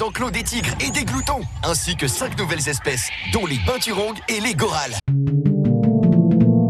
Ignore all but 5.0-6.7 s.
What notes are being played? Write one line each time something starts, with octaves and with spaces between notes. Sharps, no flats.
C#3
D3
G3
A#2 A#3
A3
F3
E3
A3
A#2 A#3